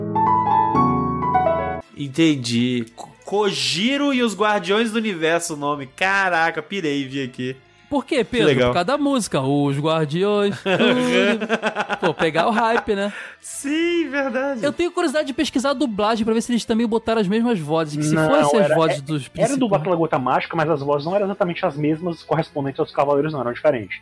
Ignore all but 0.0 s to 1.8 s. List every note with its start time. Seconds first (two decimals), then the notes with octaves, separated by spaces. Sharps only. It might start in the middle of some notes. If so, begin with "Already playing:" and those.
Already playing: A2 E3 G#3
0.15 A5
0.26 B5
0.46 G#5
0.51 A5
0.74 E2 C#3 F#3 C#6
1.22 B5
1.34 F#5
1.46 E5
1.58 C#5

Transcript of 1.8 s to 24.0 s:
Entendi. Ko- Kojiro e os Guardiões do Universo, o nome. Caraca, pirei, vi aqui. Por quê, Pedro? legal. Por causa da música. Os Guardiões. Pô, pegar o hype, né? Sim, verdade. Eu tenho curiosidade de pesquisar a dublagem pra ver se eles também botaram as mesmas vozes. Que se Não, fossem as era- vozes dos Era do principais- Battle Gota Mágica, mas as vozes não eram exatamente as mesmas correspondentes aos Cavaleiros, não, eram diferentes.